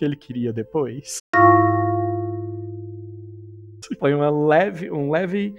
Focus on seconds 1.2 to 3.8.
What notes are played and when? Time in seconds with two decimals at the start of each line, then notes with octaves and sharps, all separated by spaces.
1.33 G#2 E4 F4 F5 C#6 A#6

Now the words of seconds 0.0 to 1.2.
ele queria depois.